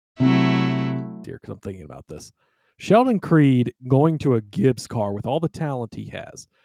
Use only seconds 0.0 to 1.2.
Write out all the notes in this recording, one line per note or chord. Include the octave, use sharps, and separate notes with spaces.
C3 F#3 A3 E4